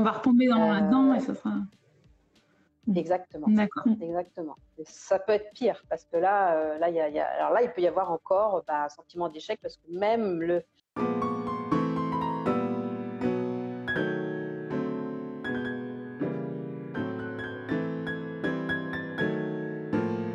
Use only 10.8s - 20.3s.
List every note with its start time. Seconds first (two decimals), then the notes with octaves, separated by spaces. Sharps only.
10.96 A#2 F3 G#3 B3 D6
11.22 C#6
11.47 C6
11.71 E3 A3 C4 C#6
11.96 C6
12.12 B5
12.21 A#5
12.46 A#2 G3 B3 E6
13.21 B2 F#3 B3
13.88 G#6
13.96 D#3 F#3 A3 G6
14.70 D3 F#3 A3 C4
15.44 B2 G#3 B3 G#6
15.55 G6
15.65 G#6
16.20 C#3 E3 G3 A#3
16.94 A2 F#3 A3 C4 G6
17.19 F#6
17.39 G#6
17.44 G6
17.68 E3 A3 C4 A6
18.07 G#6
18.43 E3 G3 C4 G#6
18.69 G#6
18.93 A6
19.18 D#3 F#3 A3 G#6
19.93 A2 F3 A#3